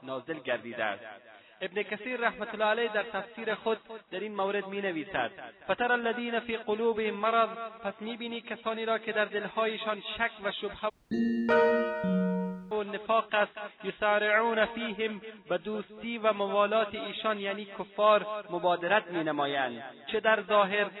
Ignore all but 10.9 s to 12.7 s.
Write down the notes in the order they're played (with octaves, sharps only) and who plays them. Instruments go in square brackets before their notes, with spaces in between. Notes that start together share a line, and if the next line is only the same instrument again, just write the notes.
[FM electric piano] A3 A#3 F4
[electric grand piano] A#4 D#5 F#6
[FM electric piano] F#3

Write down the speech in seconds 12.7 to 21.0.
و نفاق است یسارعون فیهم به دوستی و موالات ایشان یعنی کفار مبادرت مینمایند. چه در ظاهر